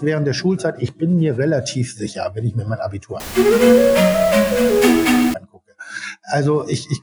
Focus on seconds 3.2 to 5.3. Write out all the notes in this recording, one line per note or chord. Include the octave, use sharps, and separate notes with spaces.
A#3 F#4
G#4
G#3 A#4
A#3 B4
C#5
F#3 D#5
E5
G#3 C#5
B4
A#3
G#4
B3
E4
B3 D#4